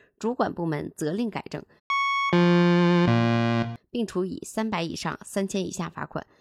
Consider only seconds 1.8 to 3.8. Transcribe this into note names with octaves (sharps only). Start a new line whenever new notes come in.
C#6
F3
A#2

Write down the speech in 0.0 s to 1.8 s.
主管部门责令改正，